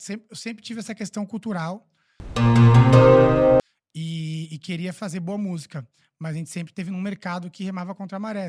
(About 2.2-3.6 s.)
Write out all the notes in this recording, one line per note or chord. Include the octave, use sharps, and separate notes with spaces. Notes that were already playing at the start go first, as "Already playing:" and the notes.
A#2
A#2
C3
C3 D#3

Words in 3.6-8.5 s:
e, e queria fazer boa música. Mas a gente sempre teve num mercado que remava contra a maré.